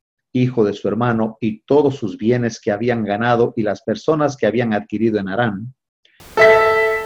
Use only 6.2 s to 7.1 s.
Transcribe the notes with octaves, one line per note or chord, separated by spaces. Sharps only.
A4 E5 B6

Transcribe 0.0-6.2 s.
hijo de su hermano, y todos sus bienes que habían ganado y las personas que habían adquirido en Arán,